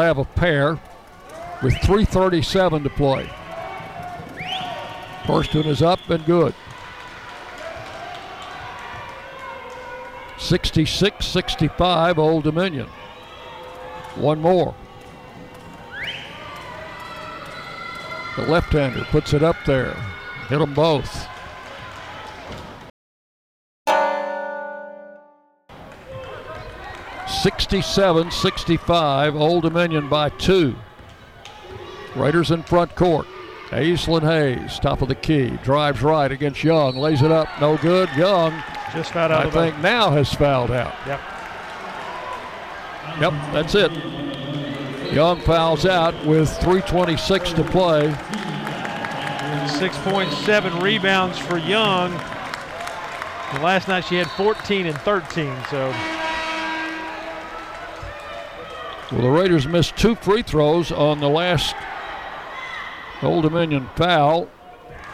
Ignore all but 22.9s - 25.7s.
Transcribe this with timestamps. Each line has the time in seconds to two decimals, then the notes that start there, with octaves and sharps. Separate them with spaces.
23.87 F#3 G#3 D4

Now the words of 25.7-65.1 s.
67 65, Old Dominion by two. Raiders in front court. Aislinn Hayes, top of the key, drives right against Young, lays it up, no good. Young, just fouled out. I think now has fouled out. Yep. Yep, that's it. Young fouls out with 3:26 to play. 6.7 rebounds for Young. And last night she had 14 and 13. So. Well, the Raiders missed two free throws on the last Old Dominion foul.